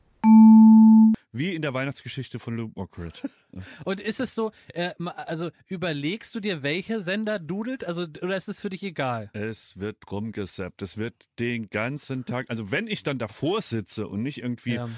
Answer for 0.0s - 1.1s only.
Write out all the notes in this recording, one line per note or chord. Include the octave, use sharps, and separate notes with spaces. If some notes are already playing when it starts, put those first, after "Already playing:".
A3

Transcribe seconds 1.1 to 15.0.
wie in der Weihnachtsgeschichte von Luke Mockridge. Und ist es so, äh, also überlegst du dir, welcher Sender dudelt? Also, oder ist es für dich egal? Es wird rumgesappt. Es wird den ganzen Tag, also wenn ich dann davor sitze und nicht irgendwie Ja.